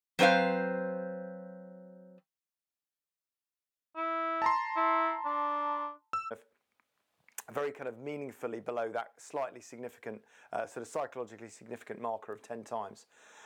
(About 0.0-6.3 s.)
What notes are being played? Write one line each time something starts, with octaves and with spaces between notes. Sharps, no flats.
F#3 C4 B4 C5 F5
E4
A5 A#5 C6
E4
D4
E6